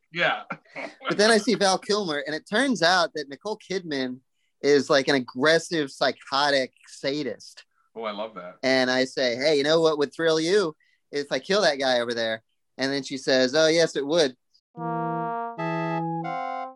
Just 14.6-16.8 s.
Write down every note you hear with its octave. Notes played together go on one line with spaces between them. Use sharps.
E3 A#3
E3 G#4 E5 A5
G#5
C4 F5 F#5